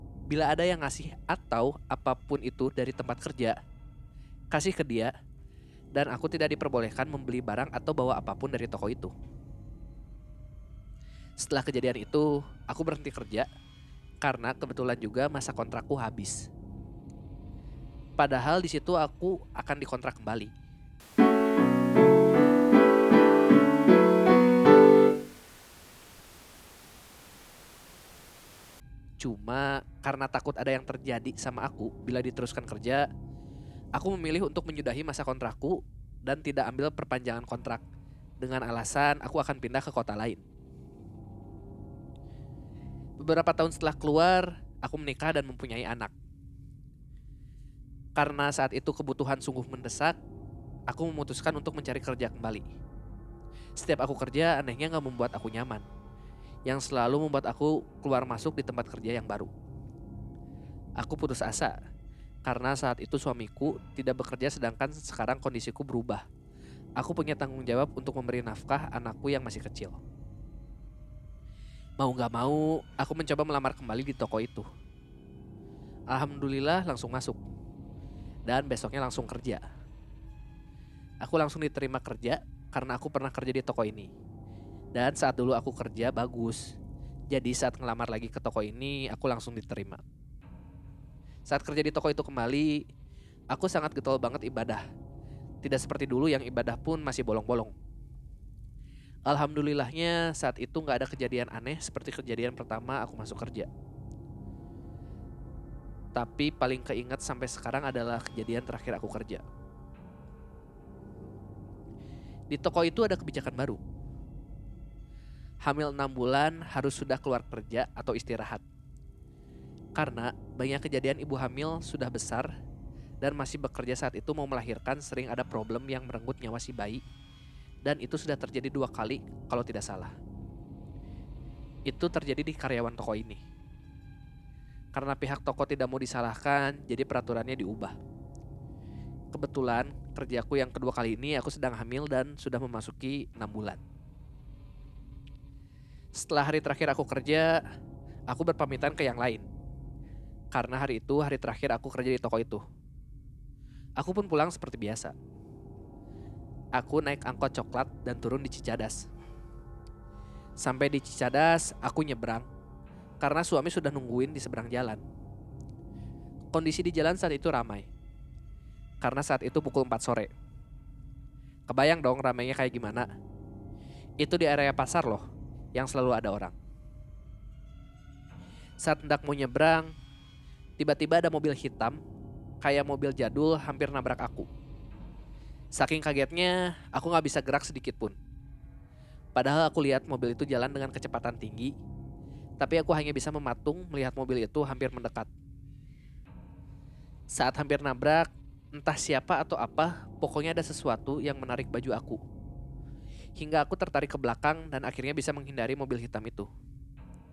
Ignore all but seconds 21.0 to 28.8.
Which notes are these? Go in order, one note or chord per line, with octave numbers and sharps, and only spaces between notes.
A3 C#4 F#4
B2 F#3 C#4
C#3 F#3 A3 E4 A4
E3 B3 D4
A3 C#4 E4 G4 B4
E3 A3 D4 G4 B4
D3 A3 C#4
F#3 A3 E4 B4
F#3 B3 F#4
D3 G3 B3 D4 A4